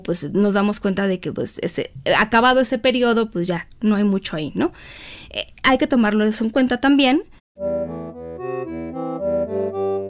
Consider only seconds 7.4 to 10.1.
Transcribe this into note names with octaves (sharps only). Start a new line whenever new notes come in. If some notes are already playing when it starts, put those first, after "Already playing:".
E2 G3
E3 A3
E2 B3
C3 F#4
E2 E4
E3 C4
E2 G3
G2 A3
G2 G4